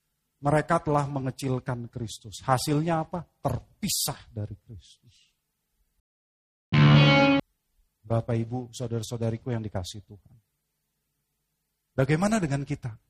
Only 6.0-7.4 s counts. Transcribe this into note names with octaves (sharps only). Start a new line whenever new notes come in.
D2
C#4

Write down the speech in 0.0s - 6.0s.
Mereka telah mengecilkan Kristus. Hasilnya apa? Terpisah dari Kristus.